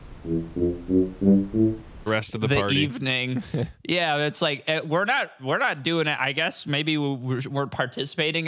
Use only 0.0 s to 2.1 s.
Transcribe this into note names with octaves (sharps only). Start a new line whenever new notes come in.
E2
F2
F#2
G2
A2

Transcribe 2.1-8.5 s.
rest of the the party. evening. yeah, it's like eh, we're not we're not doing it. I guess maybe we we're- we're participating